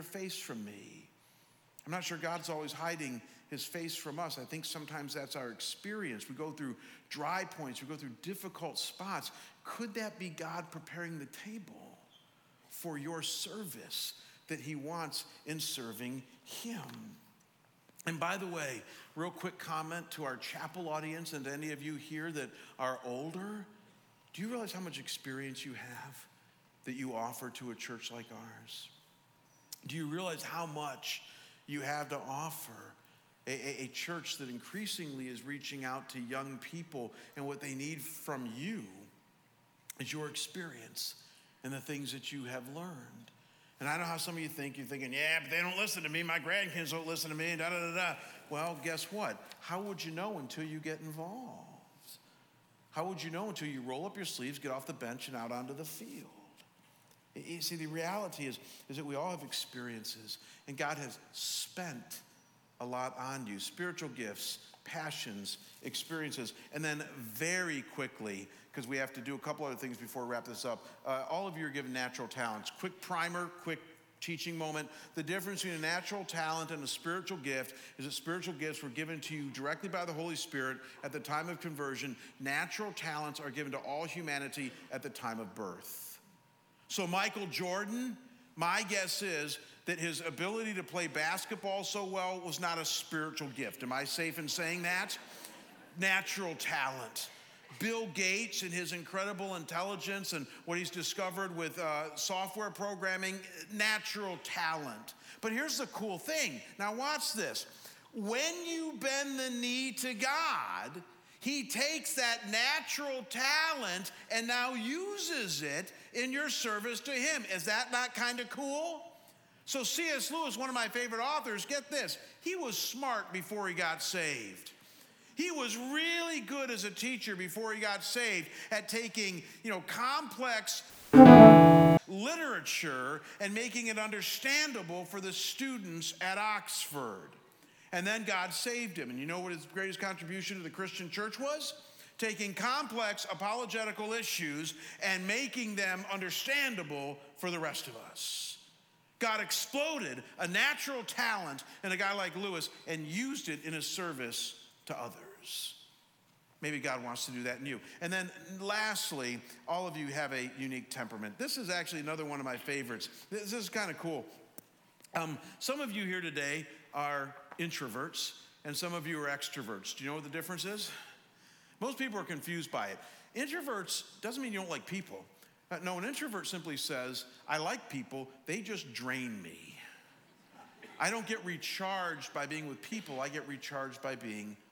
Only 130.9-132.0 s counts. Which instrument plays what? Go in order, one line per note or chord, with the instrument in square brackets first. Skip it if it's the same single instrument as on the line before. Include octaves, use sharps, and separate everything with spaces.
[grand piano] D3 [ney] C4
[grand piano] E3 [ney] B3
[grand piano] D3 [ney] A3